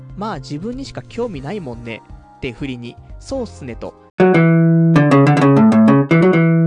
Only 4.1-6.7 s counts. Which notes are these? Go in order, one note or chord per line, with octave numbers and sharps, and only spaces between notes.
F#3
E3
D3
C#3
D3
D3
C#3
A2
A2
C#3
E3
F#3
E3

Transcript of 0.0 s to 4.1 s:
まあ自分にしか興味ないもんね、って振りに、そうっすねと、